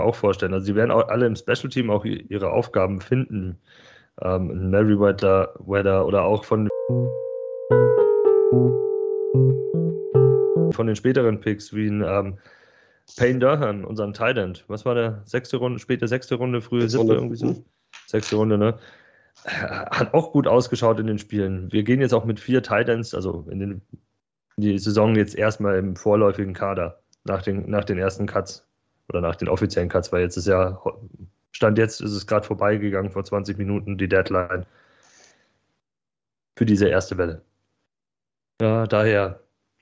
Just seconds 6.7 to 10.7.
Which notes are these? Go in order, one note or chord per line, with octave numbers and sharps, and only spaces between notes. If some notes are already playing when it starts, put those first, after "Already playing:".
Already playing: A#4 C5
B2
B2 A4 B4
G#4 A#4
G4 A4
B2
C3
E3
C3 G4 A4
E3